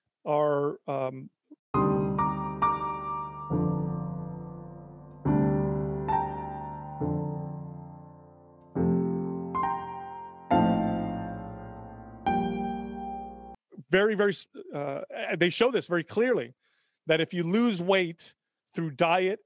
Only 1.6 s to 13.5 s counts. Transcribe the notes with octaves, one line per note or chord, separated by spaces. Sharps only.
D2 C3 D#3 G3 D4 C6 D#6
A#5 D6
A#5 D6
G1 F2 D3
D2 C3 G3 D4
A5
G5 A#5
F2 D3 F3
F2 C3 F3 A3
C6
G5 A#5
A#1 A2 F3 C4 D#4 F5 A5
A#1 A#2 G3 G5